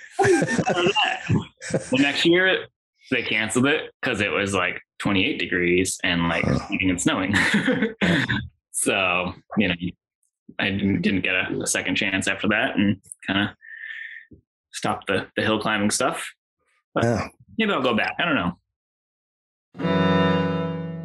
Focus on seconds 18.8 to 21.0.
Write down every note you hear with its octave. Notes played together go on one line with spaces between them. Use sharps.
F#2 E3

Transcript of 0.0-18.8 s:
the next year they canceled it because it was like 28 degrees and like sleeting and snowing. so you know, I didn't, didn't get a, a second chance after that, and kind of stopped the the hill climbing stuff. Yeah, Maybe I'll go back. I don't know.